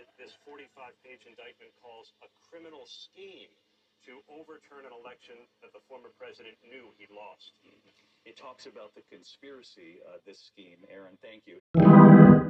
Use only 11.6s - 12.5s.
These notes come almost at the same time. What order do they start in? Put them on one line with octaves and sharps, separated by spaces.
E3 D#3 G3 G#3 B3